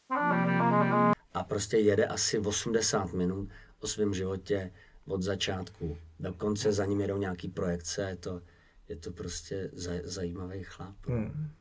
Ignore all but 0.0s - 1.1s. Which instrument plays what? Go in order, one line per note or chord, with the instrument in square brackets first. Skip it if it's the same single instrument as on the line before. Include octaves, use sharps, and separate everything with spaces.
[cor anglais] C4
[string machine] C3 F3 A#3 [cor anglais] D4
[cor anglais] G3
G3
A#3
G#3
G3
G#3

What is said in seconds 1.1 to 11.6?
a prostě jede asi 80 minut o svém životě od začátku. Dokonce za ním jedou nějaký projekce, je to, je to prostě zaj, zajímavý chlap. Hmm.